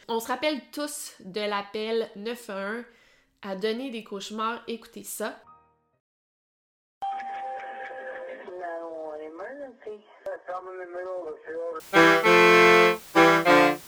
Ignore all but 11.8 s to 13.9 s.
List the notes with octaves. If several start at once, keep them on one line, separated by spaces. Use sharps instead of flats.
E3 G3
F3 A3
E3 G3
D3 F3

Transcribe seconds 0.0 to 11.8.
On se rappelle tous de l'appel 911 à donner des cauchemars. Écoutez ça. I'm in the middle of the field.